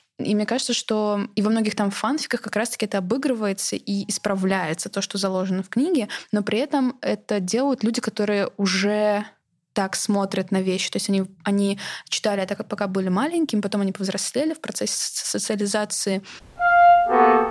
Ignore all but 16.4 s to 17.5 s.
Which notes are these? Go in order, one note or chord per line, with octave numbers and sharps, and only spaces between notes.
F5
A#3 B3 F#4 G4 A4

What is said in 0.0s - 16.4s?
И мне кажется, что и во многих там фанфиках как раз-таки это обыгрывается и исправляется то, что заложено в книге, но при этом это делают люди, которые уже так смотрят на вещи. То есть они, они читали это, пока были маленькими, потом они повзрослели в процессе социализации,